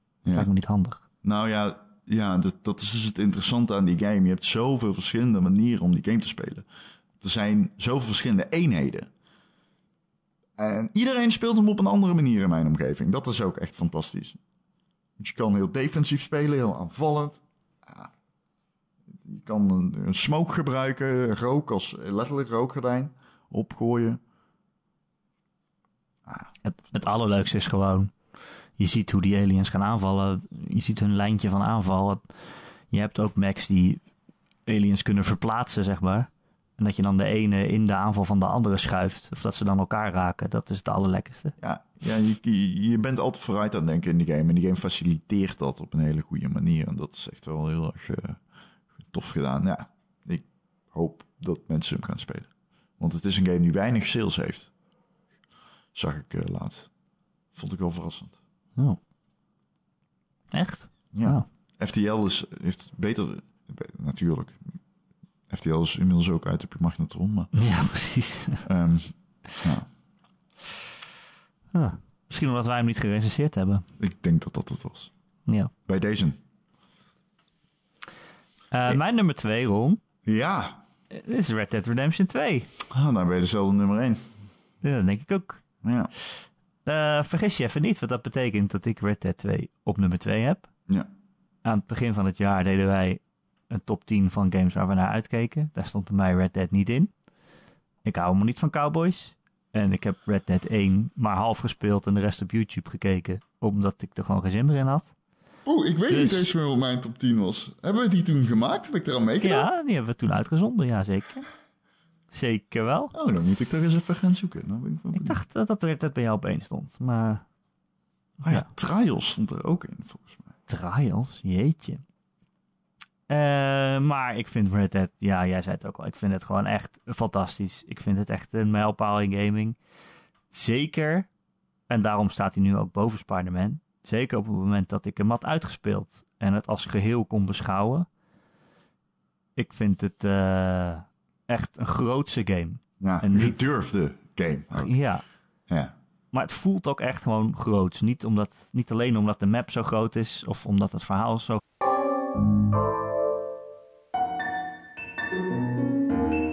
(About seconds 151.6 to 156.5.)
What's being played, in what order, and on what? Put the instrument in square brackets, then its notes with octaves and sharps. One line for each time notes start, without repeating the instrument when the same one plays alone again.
[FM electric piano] C4 C#4 G4 C#5 D5
G#1 G#2
E4 A4 C5 D5
[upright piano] F#5
A6
E7
A6
F#3
B2
C#4
D#2
E7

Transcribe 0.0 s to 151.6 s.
Ja. lijkt me niet handig. Nou ja, ja dat, dat is dus het interessante aan die game. Je hebt zoveel verschillende manieren om die game te spelen. Er zijn zoveel verschillende eenheden. En iedereen speelt hem op een andere manier in mijn omgeving. Dat is ook echt fantastisch. Je kan heel defensief spelen, heel aanvallend. Je kan een, een smoke gebruiken, rook als letterlijk rookgordijn opgooien. Het, het allerleukste is gewoon, je ziet hoe die aliens gaan aanvallen. Je ziet hun lijntje van aanval. Je hebt ook mechs die aliens kunnen verplaatsen, zeg maar. En dat je dan de ene in de aanval van de andere schuift. Of dat ze dan elkaar raken. Dat is het allerlekkerste. Ja, ja je, je- bent altijd vooruit aan het denken in die game. En die game faciliteert dat op een hele goede manier. En dat is echt wel heel erg eh, tof gedaan. Ja, ik hoop dat mensen hem gaan spelen. Want het is een game die weinig sales heeft. Zag ik eh, laatst. Vond ik wel verrassend. Oh. Echt? Ja. Oh. FTL is, heeft beter... Natuurlijk. FTL is inmiddels ook uit op je magnetron, maar... Ja, precies. ehm, ja, Ah, misschien omdat wij hem niet gerecenseerd hebben. ik denk dat dat het was. Ja. Bij deze. Eh, Ik- Mijn nummer twee, Ron, Ja. is Red Dead Redemption 2. Ah, dan ben je dezelfde nummer 1. Ja, dat denk ik ook. Ja. Eh, vergis je even niet, want dat betekent dat ik Red Dead 2 op nummer 2 heb. Ja. Aan het begin van het jaar deden wij een top 10 van games waar we naar uitkeken. Daar stond bij mij Red Dead niet in. Ik hou helemaal niet van cowboys. En ik heb Red Dead 1 maar half gespeeld en de rest op YouTube gekeken. Omdat ik er gewoon geen zin meer in had. Oeh, ik weet Dus- niet eens meer wat mijn top 10 was. Hebben we die toen gemaakt? Heb ik er aan meegedaan? Ja, die hebben we toen uitgezonden, ja zeker. Zeker wel. Oh, dan moet ik toch eens even gaan zoeken. Dan ben ik Ik dacht dat dat Red Dead bij jou op één stond. Maar Ah ja, Trials stond er ook in, volgens mij. Trials, jeetje. Eh, maar ik vind Red Dead, ja, jij zei het ook al, ik vind het gewoon echt fantastisch. Ik vind het echt een mijlpaal in gaming. Zeker, en daarom staat hij nu ook boven Spider-Man. Zeker op het moment dat ik hem had uitgespeeld en het als geheel kon beschouwen. Ik vind het eh, echt een grootse game. Ja, En een niet- gedurfde game. ook. Ja, Ja. Maar het voelt ook echt gewoon groots. Niet, omdat, niet alleen omdat de map zo groot is of omdat het verhaal zo